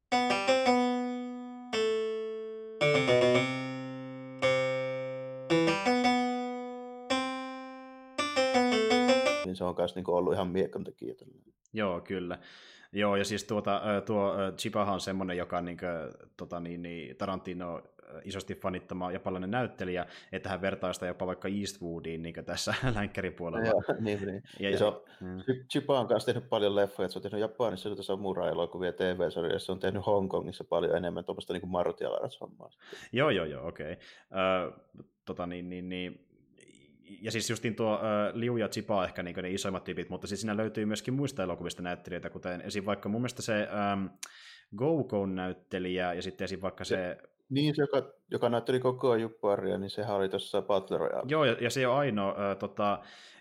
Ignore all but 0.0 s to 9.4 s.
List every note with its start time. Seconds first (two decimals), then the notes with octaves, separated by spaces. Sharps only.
0.12 B3
0.30 G3
0.48 C4
0.66 B3
1.73 A3
2.81 D3
2.94 C3
3.08 B2
3.21 B2
3.35 C3
4.42 C3
5.50 E3
5.67 G3
5.86 B3
6.04 B3
7.10 C4
8.19 D4
8.36 C4
8.54 B3
8.72 A3
8.90 B3
9.08 C4
9.26 D4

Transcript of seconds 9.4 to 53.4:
niin se on myös niin ollut ihan miekon tekijä. Joo, kyllä. Joo, ja siis tuota, tuo Chipahan on semmoinen, joka on niin kuin, tota, niin, niin Tarantino isosti fanittama japanilainen näyttelijä, että hän vertaa sitä jopa vaikka Eastwoodiin niin tässä länkkäripuolella. Joo, niin, niin. Ja, ja, se on, mm. Chipa on kanssa tehnyt paljon leffoja, että se on tehnyt Japanissa jotain samurai-elokuvia TV-sarjoja, se on tehnyt Hongkongissa paljon enemmän tuommoista niin martial hommaa Joo, joo, joo, okei. Okay. Tota, niin, niin, niin, ja siis justiin tuo uh, Liu ja Chipa ehkä niin ne isoimmat tyypit, mutta siis siinä löytyy myöskin muista elokuvista näyttelijöitä, kuten esim. vaikka mun mielestä se um, Go-Go-näyttelijä ja sitten esim. vaikka se... Niin, se, joka, joka näytteli koko ajan Jupparia, niin sehän oli tuossa Battle Royale. Joo, ja, ja se on ainoa, uh, tota,